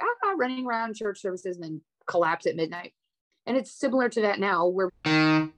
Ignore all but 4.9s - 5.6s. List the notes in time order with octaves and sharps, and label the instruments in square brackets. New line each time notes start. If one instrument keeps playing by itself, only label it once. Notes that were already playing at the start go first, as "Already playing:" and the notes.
[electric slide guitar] D#3